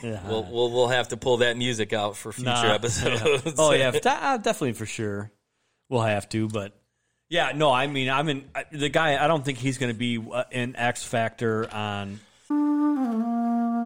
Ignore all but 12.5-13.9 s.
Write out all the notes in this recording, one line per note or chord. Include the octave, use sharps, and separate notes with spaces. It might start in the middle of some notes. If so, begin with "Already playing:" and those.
Already playing: D4
C4
A#3
A3
A#3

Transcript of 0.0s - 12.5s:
we'll, we'll we'll have to pull that music out for future Nah. episodes. Oh yeah, uh, definitely for sure. We'll have to, but yeah, no. I mean, I'm in the guy. I don't think he's going to be uh, an X factor on